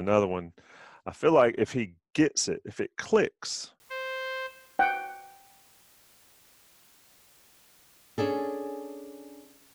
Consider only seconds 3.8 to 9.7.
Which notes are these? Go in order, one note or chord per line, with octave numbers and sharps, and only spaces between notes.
C5
F#5 G5
C#4 D4 G#4 A4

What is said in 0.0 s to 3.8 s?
another one. I feel like if he gets it, if it clicks